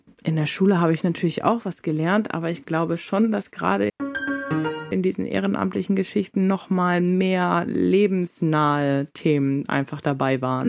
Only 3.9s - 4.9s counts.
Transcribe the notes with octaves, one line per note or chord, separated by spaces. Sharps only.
C#4
G6
C#4
D#3
A#4